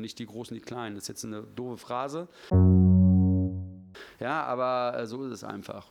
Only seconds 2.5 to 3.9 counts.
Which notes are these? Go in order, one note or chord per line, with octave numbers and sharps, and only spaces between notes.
F#2 F#3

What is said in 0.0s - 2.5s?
nicht die Großen die Kleinen. Das ist jetzt eine doofe Phrase,